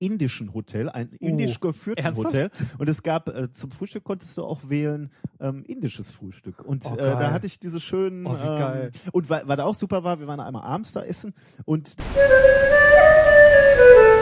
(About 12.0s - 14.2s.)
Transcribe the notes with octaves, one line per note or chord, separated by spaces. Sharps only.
C#5
C5
C#5
D5
F#5
D#5
D5
D5
C#5
B4
A4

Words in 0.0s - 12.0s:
indischen Hotel, ein indisch geführten ernsthaft? Hotel. Und es gab äh, zum Frühstück konntest du auch wählen ähm, indisches Frühstück. Und Oh, äh, da hatte ich diese schönen. Oh. Ähm, und wa- was auch super war, wir waren einmal abends da essen und